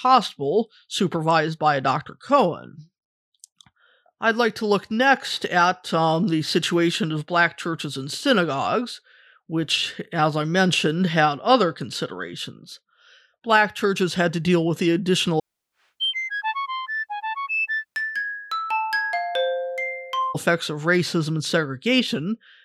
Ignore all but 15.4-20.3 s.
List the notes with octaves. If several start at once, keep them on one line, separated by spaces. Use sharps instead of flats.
G7
C7
G#6
A5
C#6
C6
A6
G#5
A5
C#6
E7
A6
A6
G#6
E6
A5
G#6
F5
C5
C7
C6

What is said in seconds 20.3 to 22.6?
effects of racism and segregation